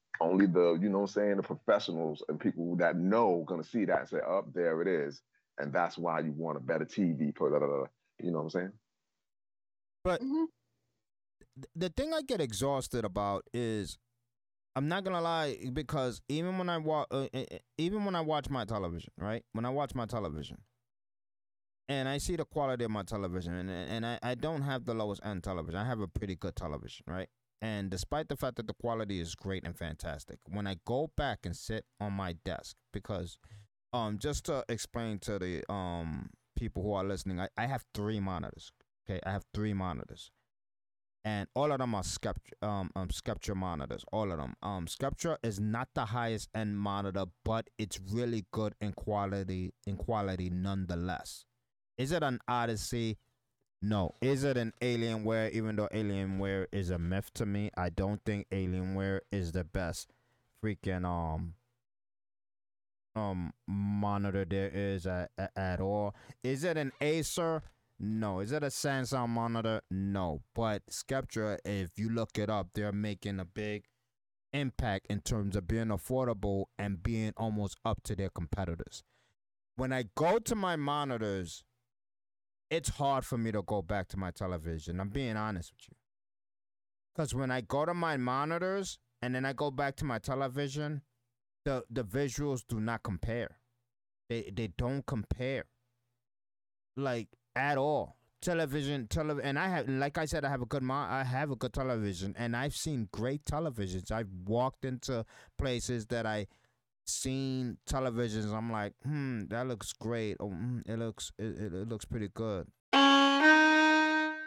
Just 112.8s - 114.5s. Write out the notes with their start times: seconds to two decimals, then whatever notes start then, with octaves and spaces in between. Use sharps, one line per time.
112.93 C#4
113.42 D#4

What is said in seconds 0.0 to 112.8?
only the you know what I'm saying the professionals and people that know gonna see that and say, "Up oh, there it is," and that's why you want a better TV. Per da, da, da. You know what I'm saying? But Mhm. the thing I get exhausted about is I'm not gonna lie because even when I watch, uh, uh, uh, even when I watch my television, right? When I watch my television, and I see the quality of my television, and and I, I don't have the lowest end television. I have a pretty good television, right? And despite the fact that the quality is great and fantastic, when I go back and sit on my desk, because um, just to explain to the um people who are listening, I, I have three monitors. Okay, I have three monitors and all of them are Sceptre, um, um, monitors. All of them. Um, Sceptre is not the highest end monitor, but it's really good in quality. In quality, nonetheless. Is it an Odyssey? No. Is it an Alienware? Even though Alienware is a myth to me, I don't think Alienware is the best freaking um um monitor there is at, at, all. Is it an Acer? No. Is it a Samsung monitor? No. But Sceptre, if you look it up, they're making a big impact in terms of being affordable and being almost up to their competitors. When I go to my monitors, it's hard for me to go back to my television. I'm being honest with you. Because when I go to my monitors and then I go back to my television, the, the visuals do not compare. They they don't compare. Like at all. Television, tele, and I have, like I said, I have a good mon- I have a good television, and I've seen great televisions. I've walked into places that I seen televisions. I'm like, hmm, that looks great. Oh, mm, it looks, it, it, it looks pretty good.